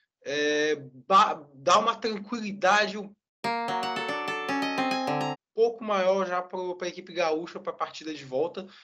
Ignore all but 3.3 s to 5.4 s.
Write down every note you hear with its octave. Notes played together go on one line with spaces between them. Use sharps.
A#3
F#3
F#5
A4
D4
A4
C#4
D#5
C4
G#5
D3
A#5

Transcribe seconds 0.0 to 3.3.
É, dá uma tranquilidade um